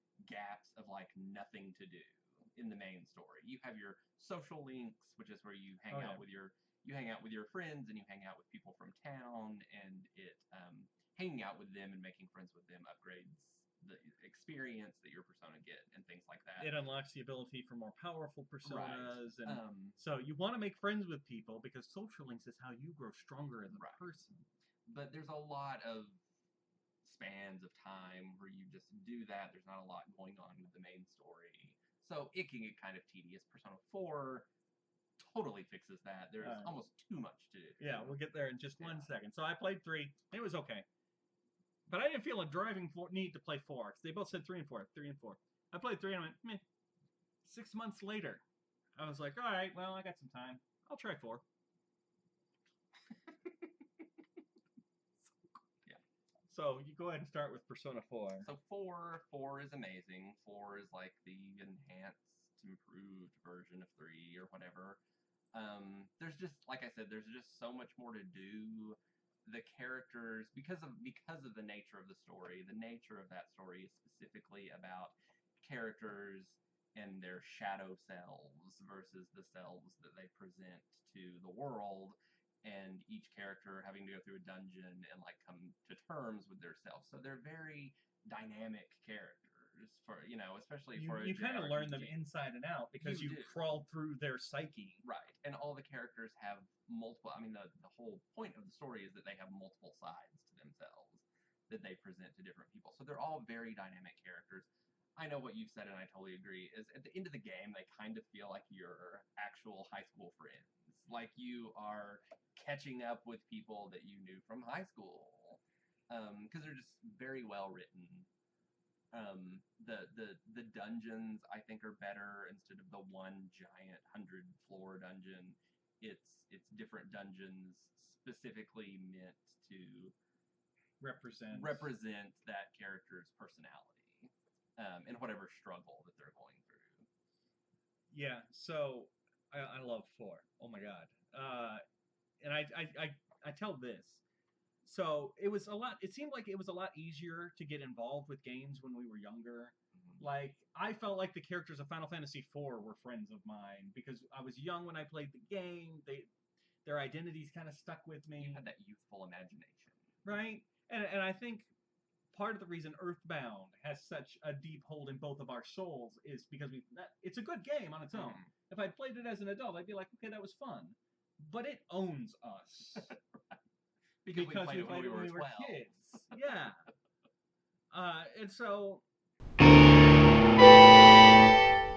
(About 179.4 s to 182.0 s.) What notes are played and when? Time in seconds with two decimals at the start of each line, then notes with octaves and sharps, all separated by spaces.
179.60 D2 A2 A#4
180.59 G4 A4 B4 B5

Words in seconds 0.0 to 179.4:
gaps of like nothing to do in the main story. You have your social links, which is where you hang Oh, out yeah. with your you hang out with your friends and you hang out with people from town and it um, hanging out with them and making friends with them upgrades the experience that your persona get and things like that. It unlocks the ability for more powerful personas, and um, so you want to make friends with people because social links is how you grow stronger as a Right. person. But there's a lot of spans of time where you just do that. There's not a lot going on with the main story. So it can get kind of tedious. Persona 4 totally fixes that. There's uh, almost too much to do. Yeah, we'll get there in just yeah. one second. So I played 3. It was okay. But I didn't feel a driving for, need to play 4 they both said 3 and 4. 3 and 4. I played 3 and I went, meh. Six months later, I was like, all right, well, I got some time. I'll try 4. So you go ahead and start with Persona 4. So four, four is amazing. Four is like the enhanced, improved version of three or whatever. Um, there's just, like I said, there's just so much more to do. The characters, because of because of the nature of the story, the nature of that story is specifically about characters and their shadow selves versus the selves that they present to the world and each character having to go through a dungeon and like come to terms with their self. So they're very dynamic characters for you know, especially You, for a you kind of learn them inside and out because You you, crawl through their psyche. Right, and all the characters have multiple. I mean, the the whole point of the story is that they have multiple sides to themselves that they present to different people. So they're all very dynamic characters. I know what you've said, and I totally agree. Is at the end of the game, they kind of feel like your actual high school friends, like you are catching up with people that you knew from high school, because they're just very well written. Um, the the the dungeons I think are better instead of the one giant hundred floor dungeon. It's it's different dungeons specifically meant to Represent. represent that character's personality um, and whatever struggle that they're going through. Yeah, so I, I love four. Oh my god. Uh, and I, I I I tell this. So it was a lot. It seemed like it was a lot easier to get involved with games when we were younger. Like I felt like the characters of Final Fantasy IV were friends of mine because I was young when I played the game. They their identities kind of stuck with me, You had that youthful imagination. right? And and I think part of the reason Earthbound has such a deep hold in both of our souls is because we it's a good game on its own. Mhm. If I'd played it as an adult, I'd be like, okay, that was fun. But it owns us Because, we played it when we were, 12. kids. Yeah. Uh, and so